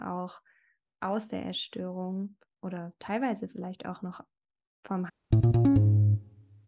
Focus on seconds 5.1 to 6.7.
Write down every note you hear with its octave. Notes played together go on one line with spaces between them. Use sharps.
A2
A#2
A#2
C#4
G#2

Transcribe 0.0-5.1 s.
auch aus der Essstörung oder teilweise vielleicht auch noch vom